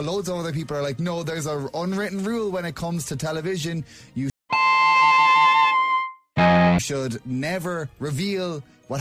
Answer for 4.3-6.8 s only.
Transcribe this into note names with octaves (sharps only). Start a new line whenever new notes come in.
A5 C6
F2 D#5 G#5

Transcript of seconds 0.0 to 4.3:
loads of other people are like, no, there's a unwritten rule when it comes to television. You